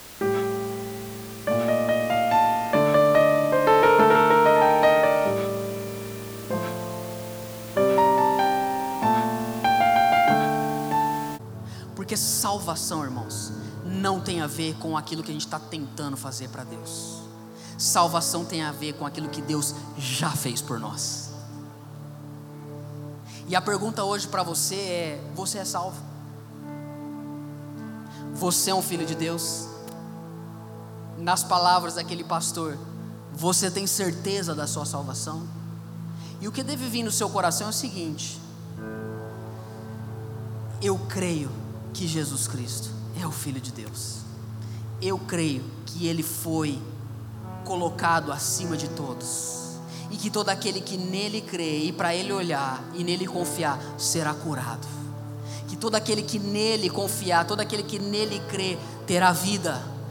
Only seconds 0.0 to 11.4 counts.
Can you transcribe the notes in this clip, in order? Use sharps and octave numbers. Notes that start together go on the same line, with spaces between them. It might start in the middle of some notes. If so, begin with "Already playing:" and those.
A2 G3 G4
A#2 A3 D5
D#5
D#5
F5
A5
D3 A3 D5
D5
D#5
C5
A4
A#4
D3 A3 A4
A#4
A4
A#4
D#5
A5
G5
D#5
D5
A2 G3
A2 F3 A3 C5
C3 G3 D5
A#5
A5
G5
A#2 A3 A5
G5
F5
G5
F5
D3 A3 G5
A5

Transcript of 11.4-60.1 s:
Porque salvação, irmãos, não tem a ver com aquilo que a gente está tentando fazer para Deus. Salvação tem a ver com aquilo que Deus já fez por nós. E a pergunta hoje para você é: você é salvo? Você é um filho de Deus? Nas palavras daquele pastor, você tem certeza da sua salvação? E o que deve vir no seu coração é o seguinte: eu creio que Jesus Cristo é o Filho de Deus. Eu creio que Ele foi colocado acima de todos. E que todo aquele que nele crê e para ele olhar e nele confiar será curado. Que todo aquele que nele confiar, todo aquele que nele crê terá vida